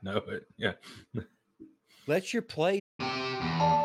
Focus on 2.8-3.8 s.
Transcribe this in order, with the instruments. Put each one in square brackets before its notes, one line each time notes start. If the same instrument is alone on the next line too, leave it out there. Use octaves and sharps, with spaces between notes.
[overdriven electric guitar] C3 G4
E2
[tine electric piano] D5 A5